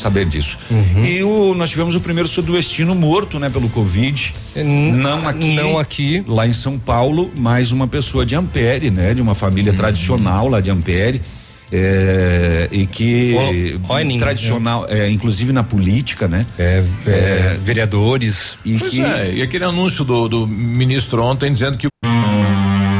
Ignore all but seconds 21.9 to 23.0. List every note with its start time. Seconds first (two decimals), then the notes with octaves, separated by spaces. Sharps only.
22.03 A#2
22.22 G#2
22.42 G2